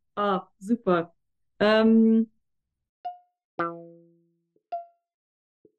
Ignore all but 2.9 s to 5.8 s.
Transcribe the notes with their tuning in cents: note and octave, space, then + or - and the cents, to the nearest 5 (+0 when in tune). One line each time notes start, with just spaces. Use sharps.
F5 +40
E3 +40
F5 -25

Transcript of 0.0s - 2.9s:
Oh, super. Ähm,